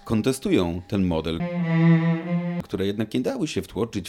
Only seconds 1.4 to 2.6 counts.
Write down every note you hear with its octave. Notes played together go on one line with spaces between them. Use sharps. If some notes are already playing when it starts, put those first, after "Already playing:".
Already playing: F3
E3
F3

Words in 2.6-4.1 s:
które jednak nie dały się wtłoczyć